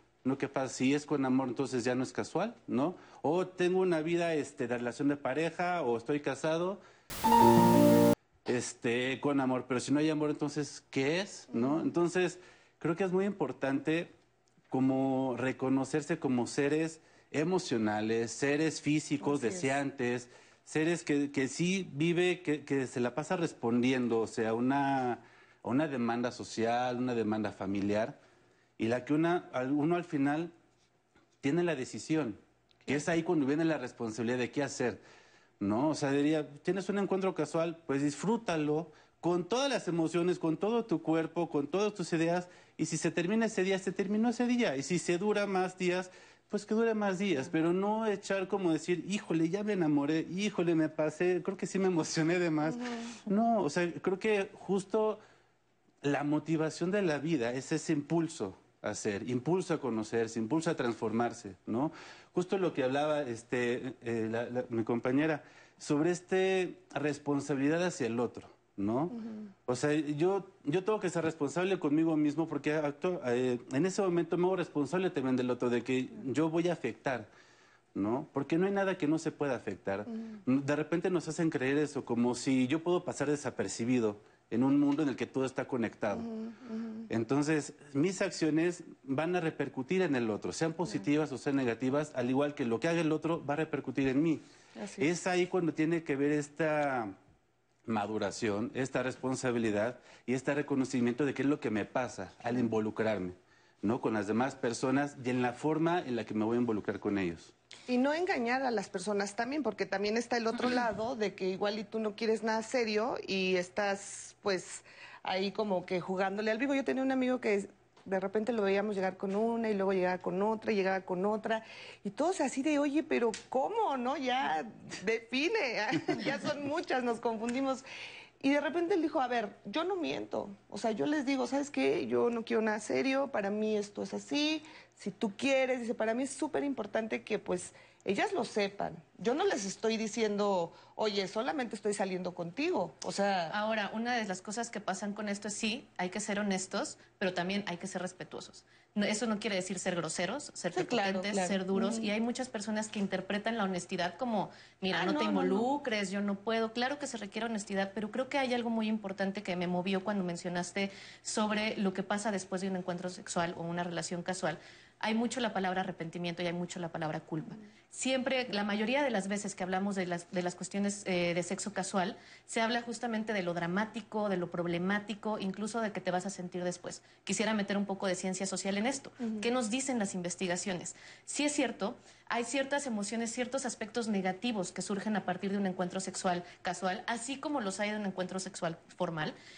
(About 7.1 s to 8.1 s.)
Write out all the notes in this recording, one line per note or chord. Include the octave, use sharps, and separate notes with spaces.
A#3 A5
A#5
A#2 A5
F3 A#5
D4
A#3